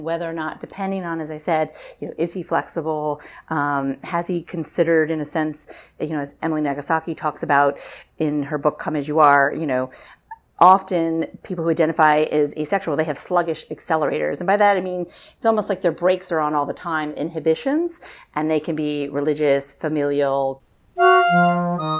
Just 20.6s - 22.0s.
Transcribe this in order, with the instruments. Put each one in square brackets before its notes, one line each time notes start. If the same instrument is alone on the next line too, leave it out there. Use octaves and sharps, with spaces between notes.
[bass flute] F#4 [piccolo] F5
[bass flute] F3
[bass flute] D#3 [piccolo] D#6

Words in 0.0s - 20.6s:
whether or not, depending on, as I said, you know, is he flexible? Um, has he considered, in a sense, you know, as Emily Nagoski talks about in her book "Come as You Are," you know, often people who identify as asexual, they have sluggish accelerators. And by that, I mean, it's almost like their brakes are on all the time, inhibitions, and they can be religious, familial,